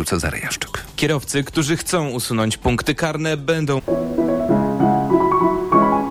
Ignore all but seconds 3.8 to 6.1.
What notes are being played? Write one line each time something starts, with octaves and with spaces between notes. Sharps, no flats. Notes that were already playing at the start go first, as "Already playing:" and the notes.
E3 B3 E4 C#5
E3 B3 E4 B4
C#5
E5
C#3 G#3 E4
C#3 G#3 E4 F#5
F#3 E4 B5
B5
C#6
F#3 E4 B5
E3 G#3 C#4 E4 C#6
B5
G#5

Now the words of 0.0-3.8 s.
Cezary Jaszczyk. Kierowcy, którzy chcą usunąć punkty karne, będą